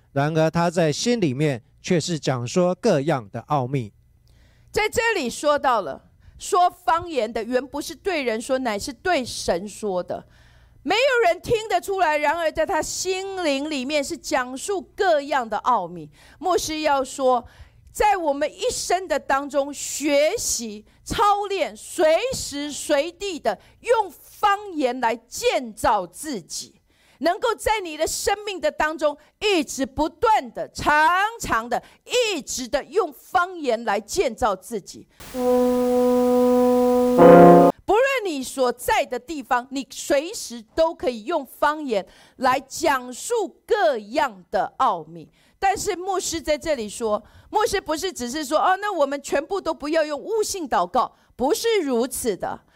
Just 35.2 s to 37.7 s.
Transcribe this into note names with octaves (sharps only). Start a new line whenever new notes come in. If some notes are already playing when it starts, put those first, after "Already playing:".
B3
F3 C#4 G#4 B4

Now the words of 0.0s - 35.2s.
然而他在心里面却是讲说各样的奥秘。在这里说到了，说方言的原不是对人说，乃是对神说的，没有人听得出来。然而在他心灵里面是讲述各样的奥秘。牧师要说。在我们一生的当中学习操练，随时随地的用方言来建造自己，能够在你的生命的当中一直不断的、长长的、一直的用方言来建造自己。